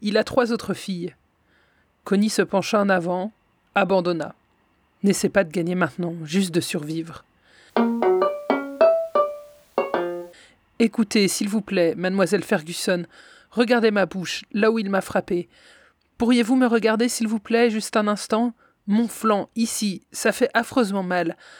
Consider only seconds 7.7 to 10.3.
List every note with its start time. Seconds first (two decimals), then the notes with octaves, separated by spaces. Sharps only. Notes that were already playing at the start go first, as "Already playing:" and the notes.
7.76 A#3
8.02 F#3
8.22 D5
8.50 C#4
8.81 E5
9.15 D5
9.78 C#5
9.94 F3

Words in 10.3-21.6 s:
Écoutez, s'il vous plaît, mademoiselle Ferguson, Regardez ma bouche, là où il m'a frappé. Pourriez-vous me regarder, s'il vous plaît, juste un instant? Mon flanc, ici, ça fait affreusement mal.